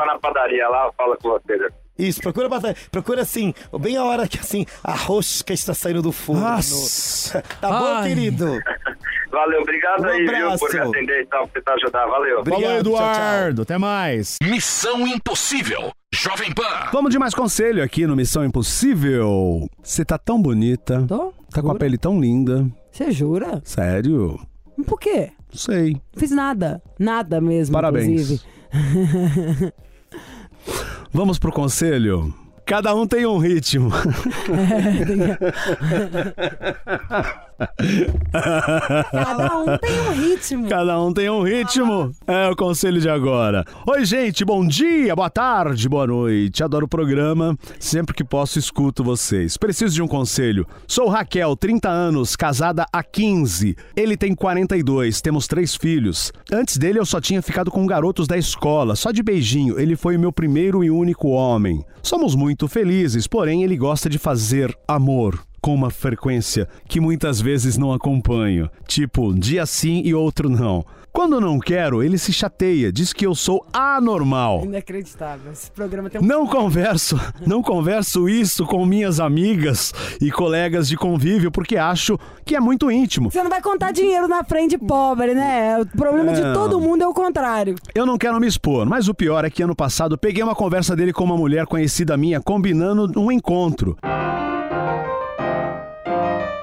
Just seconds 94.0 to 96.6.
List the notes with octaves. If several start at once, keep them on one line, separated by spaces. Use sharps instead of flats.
C2 C3 D#3 G4
F4
D4
F4
D#4
F2 D#3 F4
A#4
C5
D5
D2 C3 F3 D#5
G2 F3 F5
D#5
D5